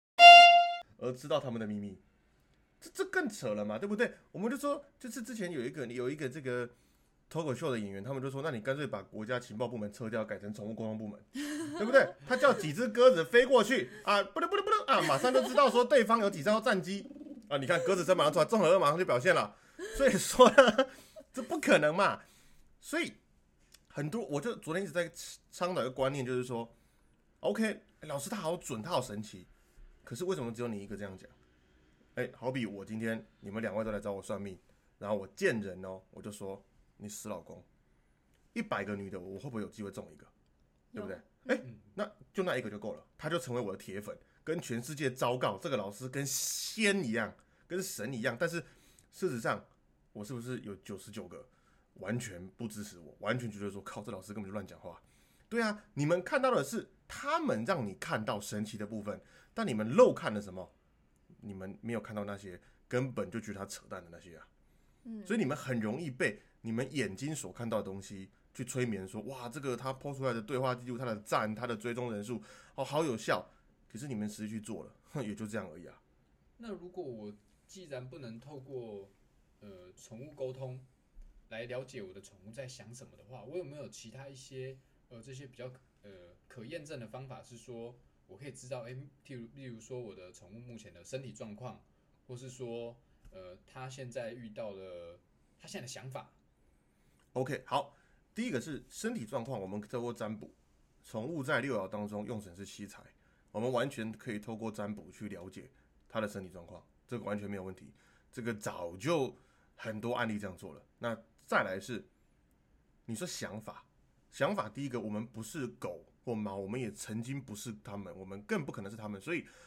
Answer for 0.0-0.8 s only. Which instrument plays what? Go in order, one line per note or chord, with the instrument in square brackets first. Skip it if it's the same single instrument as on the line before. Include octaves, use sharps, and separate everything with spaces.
[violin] F5